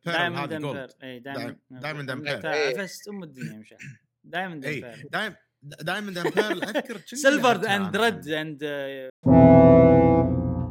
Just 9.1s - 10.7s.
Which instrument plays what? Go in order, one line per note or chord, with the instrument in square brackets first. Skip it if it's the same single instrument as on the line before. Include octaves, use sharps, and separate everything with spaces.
[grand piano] B1 F2 C3 [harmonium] E3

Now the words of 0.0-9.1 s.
دايموند هذه اند جولد بير اي دايموند دايموند اند بير. عفست أم الدنيا مشى دايموند اند اي بير دايم دايموند اند بيرل أذكر سيلفر اند. ريد اند